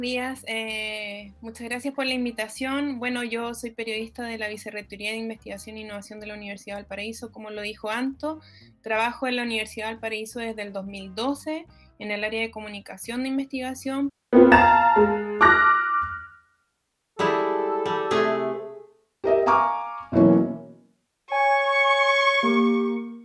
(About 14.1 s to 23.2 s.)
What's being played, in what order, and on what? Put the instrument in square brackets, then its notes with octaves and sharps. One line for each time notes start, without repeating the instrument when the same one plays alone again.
[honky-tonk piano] B3 C4 F4
F5 A5 A#5 A6 E7
G#3
D6 F6 F#6 A#6
[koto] G3 G#3 E4 [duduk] A4
[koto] G3
C3 A3 G#4
[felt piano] G4 A#4 D#5 E5
F5 G#5 A#5 C#6 D6 F6
B2 E3 F#3 A#3 C#4
[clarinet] C#5 [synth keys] G#5 [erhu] C#6
[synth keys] A#3 [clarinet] G4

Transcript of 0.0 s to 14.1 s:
días. Eh, muchas gracias por la invitación. Bueno, yo soy periodista de la Vicerrectoría de Investigación e Innovación de la Universidad del Paraíso, como lo dijo Anto. Trabajo en la Universidad del Paraíso desde el 2012 en el área de comunicación de investigación.